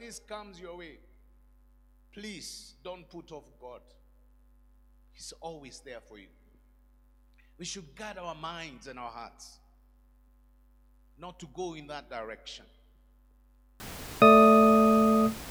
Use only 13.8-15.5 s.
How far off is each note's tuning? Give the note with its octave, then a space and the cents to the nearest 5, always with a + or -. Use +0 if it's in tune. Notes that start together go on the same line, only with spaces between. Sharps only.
A3 +0 D5 +0 D#6 +0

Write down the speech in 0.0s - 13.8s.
this comes your way, please don't put off God. He's always there for you. We should guard our minds and our hearts not to go in that direction.